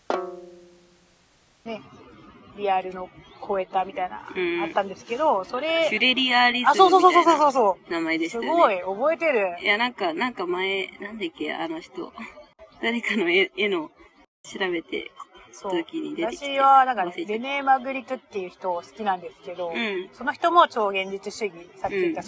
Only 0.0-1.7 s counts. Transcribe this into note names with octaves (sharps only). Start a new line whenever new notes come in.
F3 F#3